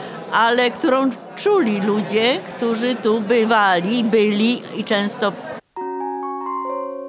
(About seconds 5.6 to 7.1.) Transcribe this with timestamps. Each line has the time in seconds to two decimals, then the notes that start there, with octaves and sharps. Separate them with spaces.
5.76 C#4 F#4 A#5
6.00 G#5
6.23 C#6
6.41 A#5
6.46 C6
6.65 C5
6.69 C#5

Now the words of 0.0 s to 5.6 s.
ale którą czuli ludzie, którzy tu bywali, byli i często